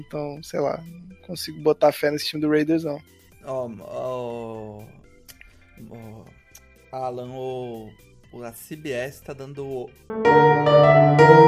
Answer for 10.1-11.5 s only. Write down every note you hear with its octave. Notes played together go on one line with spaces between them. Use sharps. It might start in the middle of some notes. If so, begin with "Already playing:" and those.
Already playing: A3
D3 A#4
D3
D5
D3
E5
D3
E3 A#4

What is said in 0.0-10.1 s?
Então, sei lá, não consigo botar fé nesse time do Raiders, não. Ó, ó, ó, Alan, o, a CBS tá dando.